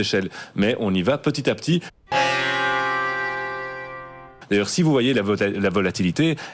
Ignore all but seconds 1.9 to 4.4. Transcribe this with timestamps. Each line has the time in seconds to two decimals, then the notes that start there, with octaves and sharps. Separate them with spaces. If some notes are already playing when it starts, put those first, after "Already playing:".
2.12 C3 F3 C#4 G4 G#5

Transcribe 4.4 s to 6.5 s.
D'ailleurs, si vous voyez la, la volatilité,